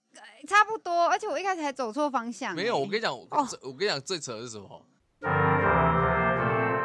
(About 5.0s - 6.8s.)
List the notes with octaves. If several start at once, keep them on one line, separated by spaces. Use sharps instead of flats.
G2 D3 F3 C4 A#4
D2 C3 E3 C5
C3 F3 A#3
A#2 A3 C4 A4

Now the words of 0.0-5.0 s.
呃差不多，而且我一开始还走错方向、没有，哎我跟你讲，我哦。我跟你讲最扯的是什么？